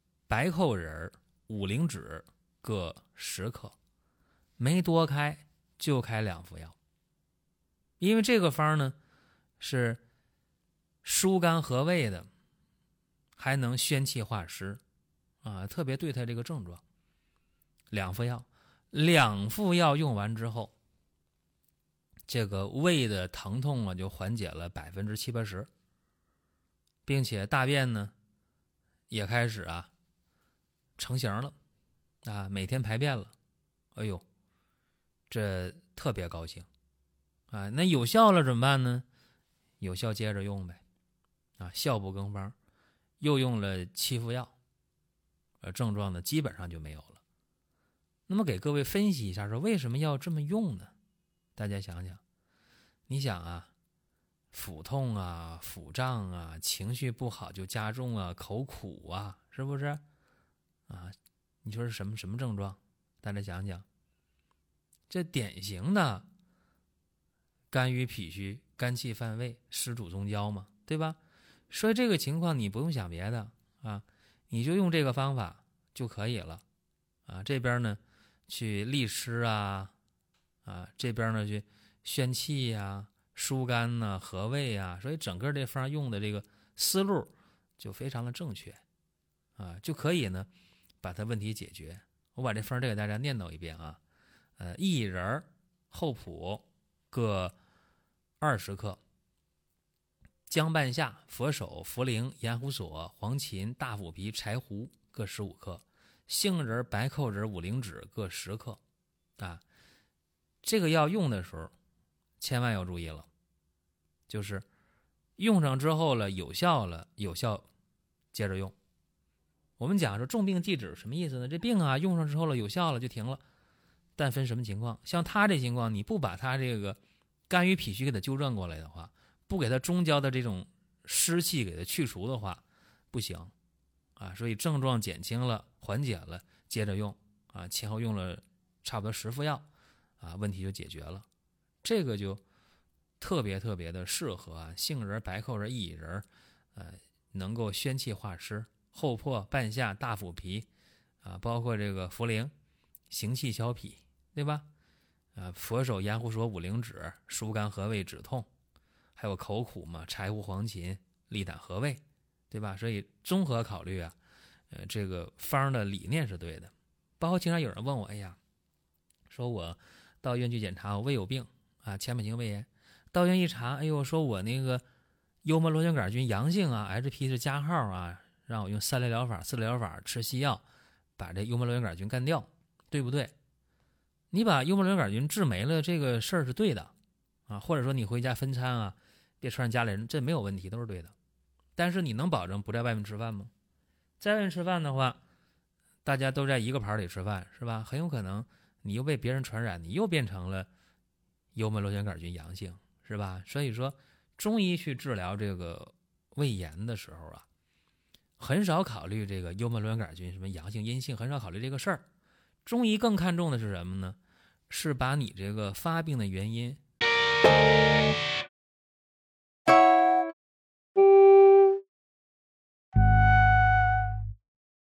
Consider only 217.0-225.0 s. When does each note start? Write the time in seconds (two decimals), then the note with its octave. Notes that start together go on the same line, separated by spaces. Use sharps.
217.02 F#4 A#4 D5
217.44 D2 A4 C5 D#5 G#5
219.68 E4 C#5 F#5
220.98 G4
222.96 G#1 F#5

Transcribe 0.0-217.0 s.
白蔻仁、五灵脂各十克，没多开，就开两副药，因为这个方呢是疏肝和胃的。还能宣气化湿，啊，特别对他这个症状。两副药，两副药用完之后，这个胃的疼痛啊就缓解了百分之七八十，并且大便呢也开始啊成型了，啊，每天排便了。哎呦，这特别高兴啊！那有效了怎么办呢？有效接着用呗，啊，效不更方。又用了七副药，呃，症状呢基本上就没有了。那么给各位分析一下，说为什么要这么用呢？大家想想，你想啊，腹痛啊、腹胀啊、情绪不好就加重啊、口苦啊，是不是？啊，你说是什么什么症状？大家想想，这典型的肝郁脾虚、肝气犯胃、湿主中焦嘛，对吧？所以这个情况你不用想别的啊，你就用这个方法就可以了啊。这边呢去利湿啊啊，这边呢去宣气呀、疏肝呐、和胃啊。所以整个这方用的这个思路就非常的正确啊，就可以呢把它问题解决。我把这方再给大家念叨一遍啊，呃，薏仁、厚朴各二十克。姜半夏、佛手、茯苓、盐胡索、黄芩、大腐皮、柴胡各十五克，杏仁、白蔻仁、五灵脂各十克。啊，这个药用的时候，千万要注意了，就是用上之后了，有效了，有效，接着用。我们讲说重病忌止什么意思呢？这病啊，用上之后了，有效了就停了。但分什么情况？像他这情况，你不把他这个肝郁脾虚给他纠正过来的话。不给他中焦的这种湿气给他去除的话，不行啊！所以症状减轻了、缓解了，接着用啊，前后用了差不多十副药啊，问题就解决了。这个就特别特别的适合啊，杏仁、白蔻仁、薏仁，呃，能够宣气化湿，厚破、半夏、大腐皮啊，包括这个茯苓，行气消痞，对吧？啊，佛手、盐胡索、五灵脂，疏肝和胃，止痛。还有口苦嘛，柴胡、黄芩利胆和胃，对吧？所以综合考虑啊，呃，这个方的理念是对的。包括经常有人问我，哎呀，说我到医院去检查，我胃有病啊，前百型胃炎。到医院一查，哎呦，说我那个 幽门螺旋杆菌阳性啊，HP 是加号啊，让我用三类疗法、四类疗法吃西药，把这幽门螺旋杆菌干掉，对不对？你把幽门螺旋杆菌治没了，这个事儿是对的啊，或者说你回家分餐啊。别传染家里人，这没有问题，都是对的。但是你能保证不在外面吃饭吗？在外面吃饭的话，大家都在一个盘里吃饭，是吧？很有可能你又被别人传染，你又变成了幽门螺旋杆菌阳性，是吧？所以说，中医去治疗这个胃炎的时候啊，很少考虑这个幽门螺旋杆菌什么阳性阴性，很少考虑这个事儿。中医更看重的是什么呢？是把你这个发病的原因